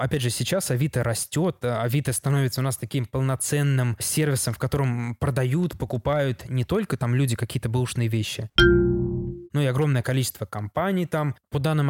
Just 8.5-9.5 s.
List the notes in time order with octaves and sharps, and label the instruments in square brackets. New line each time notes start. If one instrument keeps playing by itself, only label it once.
[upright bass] F1 B1 [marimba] F4 G6